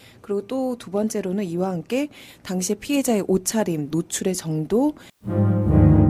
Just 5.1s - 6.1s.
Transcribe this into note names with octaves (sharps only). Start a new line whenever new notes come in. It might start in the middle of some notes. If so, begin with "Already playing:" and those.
G#2 F3 G3
D2 G2 D3 D#3 F3 G#3